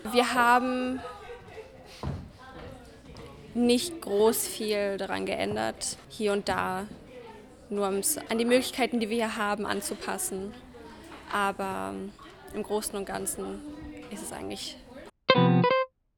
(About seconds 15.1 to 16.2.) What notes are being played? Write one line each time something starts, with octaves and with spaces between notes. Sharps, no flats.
C5
C3 F3 B3 B4
B4
C5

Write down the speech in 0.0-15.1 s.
Wir haben nicht groß viel daran geändert, hier und da, nur an die Möglichkeiten, die wir hier haben, anzupassen. Aber im Großen und Ganzen ist es eigentlich